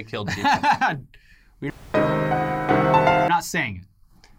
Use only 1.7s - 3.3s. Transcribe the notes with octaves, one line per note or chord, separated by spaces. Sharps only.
C#2 C3 D#3 D#5
F#5
C2 C3 D#3 F#5
A5
F5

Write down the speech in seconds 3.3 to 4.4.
not saying it.